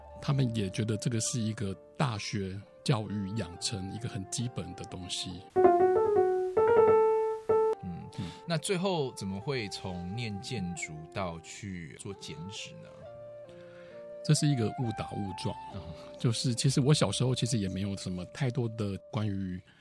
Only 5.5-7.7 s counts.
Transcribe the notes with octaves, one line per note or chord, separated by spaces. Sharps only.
F#4
F4
F#4
A4
G#4
F#4
A4
A#4
A4
A4
A4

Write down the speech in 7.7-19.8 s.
嗯，那最后怎么会从念建筑到去做剪纸呢？这是一个误打误撞啊，就是其实我小时候其实也没有什么太多的关于